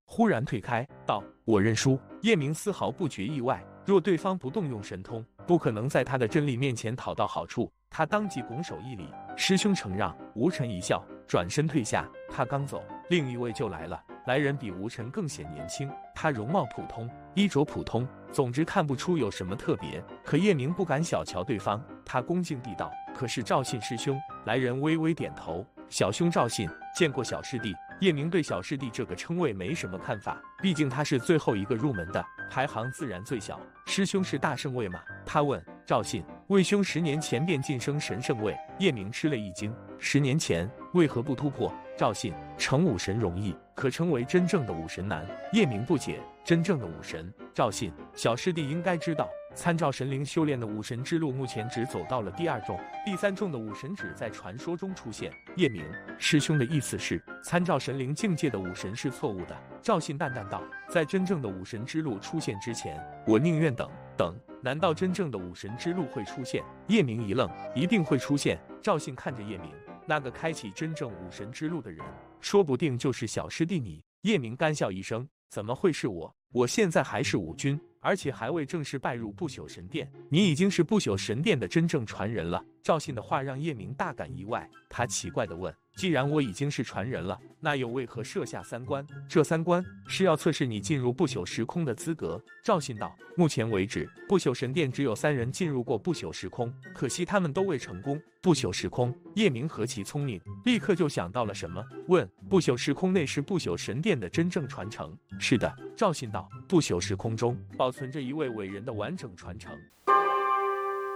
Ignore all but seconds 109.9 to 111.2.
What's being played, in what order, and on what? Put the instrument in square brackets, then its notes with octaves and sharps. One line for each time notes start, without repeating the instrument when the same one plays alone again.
[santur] G4 C5 D5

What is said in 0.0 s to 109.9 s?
忽然退开，道：“我认输。”叶明丝毫不觉意外，若对方不动用神通，不可能在他的真力面前讨到好处。他当即拱手一礼：“师兄承让。”吴晨一笑，转身退下。他刚走，另一位就来了。来人比吴晨更显年轻，他容貌普通，衣着普通，总之看不出有什么特别。可叶明不敢小瞧对方，他恭敬地道：“可是赵信师兄。”来人微微点头：“小兄赵信，见过小师弟。”叶明对小师弟这个称谓没什么看法，毕竟他是最后一个入门的，排行自然最小。师兄是大圣位吗？他问赵信。魏兄十年前便晋升神圣位。叶明吃了一惊，十年前为何不突破？赵信，成武神容易，可称为真正的武神难。叶明不解，真正的武神？赵信，小师弟应该知道。参照神灵修炼的武神之路，目前只走到了第二重，第三重的武神只在传说中出现。叶明师兄的意思是，参照神灵境界的武神是错误的。赵信淡淡道，在真正的武神之路出现之前，我宁愿等等。难道真正的武神之路会出现？叶明一愣，一定会出现。赵信看着叶明，那个开启真正武神之路的人，说不定就是小师弟你。叶明干笑一声，怎么会是我？我现在还是武君。而且还未正式拜入不朽神殿，你已经是不朽神殿的真正传人了。赵信的话让叶明大感意外，他奇怪地问：“既然我已经是传人了，那又为何设下三关？这三关是要测试你进入不朽时空的资格？”赵信道：“目前为止，不朽神殿只有三人进入过不朽时空，可惜他们都未成功。不朽时空。”叶明何其聪明，立刻就想到了什么，问：“不朽时空内是不朽神殿的真正传承？”“是的。”赵信道：“不朽时空中保存着一位伟人的完整传承，